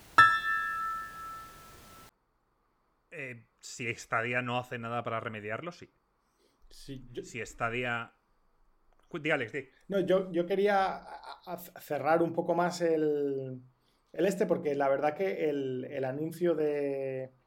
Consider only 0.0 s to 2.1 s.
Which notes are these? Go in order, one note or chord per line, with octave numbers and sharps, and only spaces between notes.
E6 G#6 A6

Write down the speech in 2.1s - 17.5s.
Eh, si Stadia no hace nada para remediarlo, sí. Sí, yo- Si Stadia. Di, Alex, di. No, yo, yo quería cerrar un poco más el, el este, porque la verdad que el, el anuncio de,